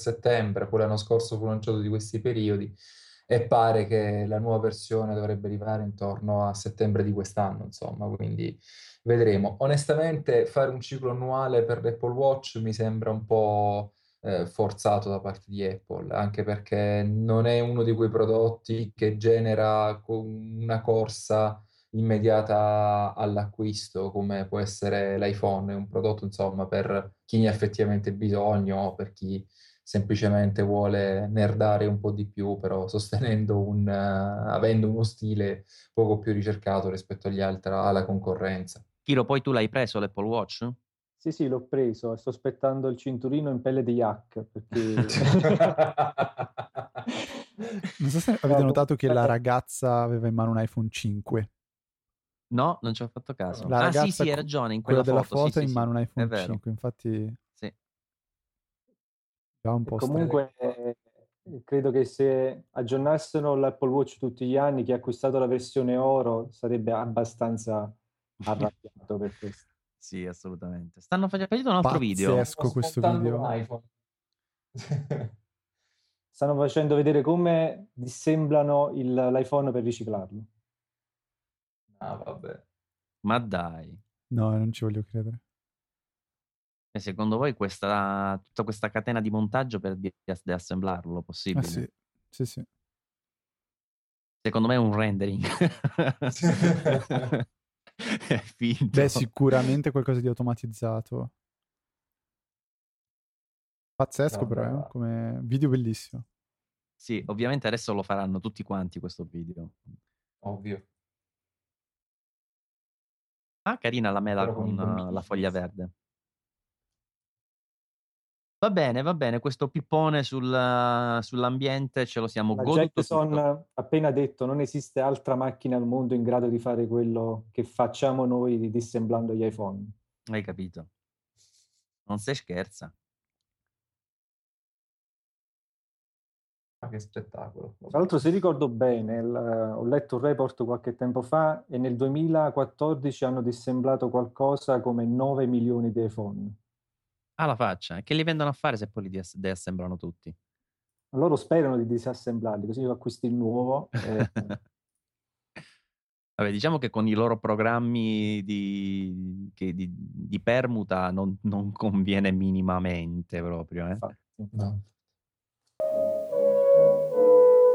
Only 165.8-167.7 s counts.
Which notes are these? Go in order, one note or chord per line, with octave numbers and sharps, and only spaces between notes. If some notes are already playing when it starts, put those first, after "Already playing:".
Already playing: C#5 D#5
G#2 F3 A3 C#4
D3 F3 G#3 B4 C#5
D#2 D#3 G#3 B3 D#4
D3 G3 A#3 D#4 A4 B4